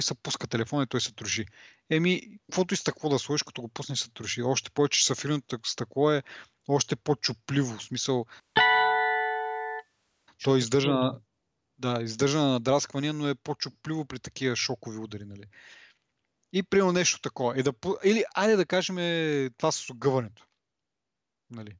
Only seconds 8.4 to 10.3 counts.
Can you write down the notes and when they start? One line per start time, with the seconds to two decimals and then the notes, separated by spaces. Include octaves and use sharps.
8.57 A4 F#5 B5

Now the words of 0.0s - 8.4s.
се пуска телефона и той се троши. Еми, каквото и стъкло да сложиш, като го пусне се троши. Още повече сафиреното стъкло е още по-чупливо. В смисъл,